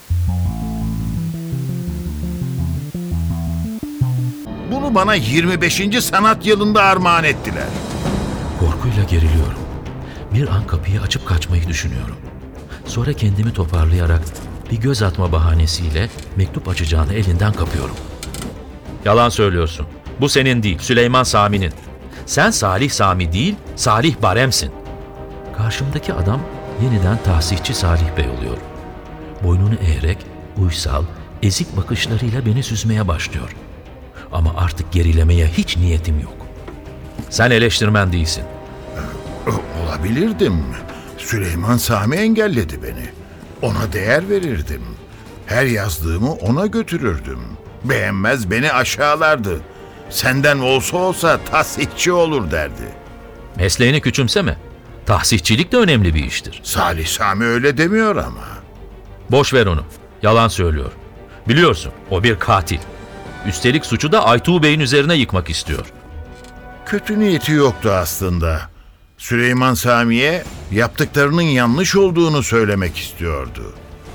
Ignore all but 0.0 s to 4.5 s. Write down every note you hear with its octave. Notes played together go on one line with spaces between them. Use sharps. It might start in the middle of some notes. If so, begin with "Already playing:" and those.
F2
F2
A1
A3
A1
G2
E3
E3
C3
F3
D2
D2
F3
C3
E2
D3
F3
E2
E2
E2
A3
D4
B2
D4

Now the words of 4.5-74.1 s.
Bunu bana 25. sanat yılında armağan ettiler. Korkuyla geriliyorum. Bir an kapıyı açıp kaçmayı düşünüyorum. Sonra kendimi toparlayarak bir göz atma bahanesiyle mektup açacağını elinden kapıyorum. Yalan söylüyorsun. Bu senin değil, Süleyman Sami'nin. Sen Salih Sami değil, Salih Barem'sin. Karşımdaki adam yeniden tahsihçi Salih Bey oluyor. Boynunu eğerek, uysal, ezik bakışlarıyla beni süzmeye başlıyor. Ama artık gerilemeye hiç niyetim yok. Sen eleştirmen değilsin. Olabilirdim. Süleyman Sami engelledi beni. Ona değer verirdim. Her yazdığımı ona götürürdüm. Beğenmez beni aşağılardı. Senden olsa olsa tasihçi olur derdi. Mesleğini küçümseme. Tahsihçilik de önemli bir iştir. Salih Sami öyle demiyor ama. Boş ver onu. Yalan söylüyor. Biliyorsun o bir katil. Üstelik suçu da Aytuğ Bey'in üzerine yıkmak istiyor. Kötü niyeti yoktu aslında. Süleyman Sami'ye yaptıklarının yanlış olduğunu söylemek istiyordu.